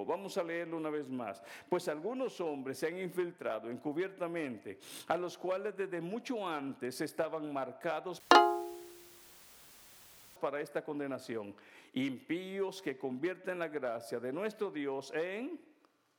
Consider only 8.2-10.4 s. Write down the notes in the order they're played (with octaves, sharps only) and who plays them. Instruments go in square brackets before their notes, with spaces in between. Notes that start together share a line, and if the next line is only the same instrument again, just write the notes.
[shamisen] F4 G#4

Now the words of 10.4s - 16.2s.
para esta condenación. Impíos que convierten la gracia de nuestro Dios en